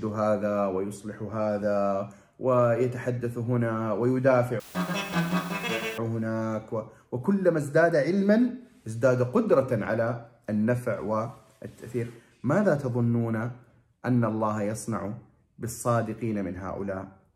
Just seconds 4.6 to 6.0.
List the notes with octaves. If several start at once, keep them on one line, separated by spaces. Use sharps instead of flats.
F2 F3
F3
G2 G3
E2 E3
F2 F3
G2 G3
A#3
A2 A3
A3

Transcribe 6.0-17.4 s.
هناك وكلما ازداد علما ازداد قدرة على النفع والتأثير. ماذا تظنون أن الله يصنع؟ بالصادقين من هؤلاء.